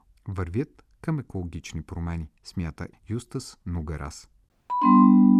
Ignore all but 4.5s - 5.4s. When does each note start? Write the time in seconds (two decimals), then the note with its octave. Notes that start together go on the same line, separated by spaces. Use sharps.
4.70 B5
4.81 G3 B3 D4 C6